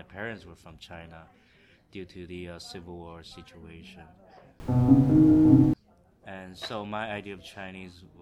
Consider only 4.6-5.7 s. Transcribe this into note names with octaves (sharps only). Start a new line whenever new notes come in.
B2
C#3
D#3
D#3
B2
C#3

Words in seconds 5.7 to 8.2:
And so my idea of Chinese